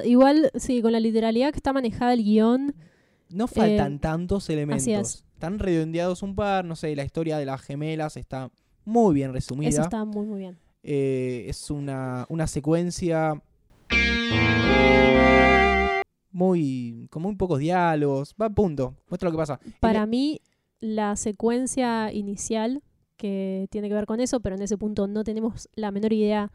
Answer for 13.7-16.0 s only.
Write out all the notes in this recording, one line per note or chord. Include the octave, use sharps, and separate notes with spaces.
C2 A#3
E2 A2
B1 C3 G#4
C2 G4 F5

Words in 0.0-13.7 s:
Igual, sí, con la literalidad que está manejada el guion, No faltan Eh, tantos elementos. así es. Están redondeados un par, no sé, la historia de las gemelas está muy bien resumida. Eso está muy, muy bien. Eh, es una, una secuencia